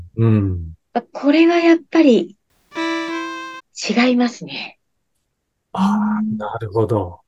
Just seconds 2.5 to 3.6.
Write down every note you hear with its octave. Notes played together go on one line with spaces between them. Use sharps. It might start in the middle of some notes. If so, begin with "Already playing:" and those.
E4 D5
C5